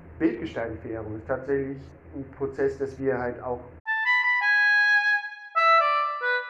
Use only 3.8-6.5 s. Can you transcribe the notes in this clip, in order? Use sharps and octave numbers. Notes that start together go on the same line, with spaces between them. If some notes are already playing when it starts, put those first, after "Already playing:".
A5
B5
B5
G#5
E5
D5
B4